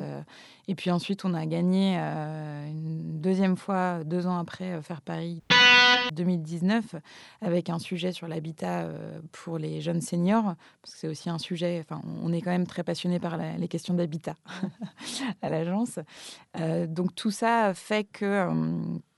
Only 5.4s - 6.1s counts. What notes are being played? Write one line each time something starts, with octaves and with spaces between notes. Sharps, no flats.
B3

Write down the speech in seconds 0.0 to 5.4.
Euh, et puis ensuite, on a gagné euh, une deuxième fois, deux ans après, Faire Paris